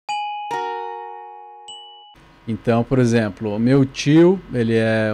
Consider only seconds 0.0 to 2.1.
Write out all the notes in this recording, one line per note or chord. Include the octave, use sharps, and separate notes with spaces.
G#5 D#7 F#7
F#4 A#4
F#7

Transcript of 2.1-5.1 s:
Então, por exemplo, meu tio, ele é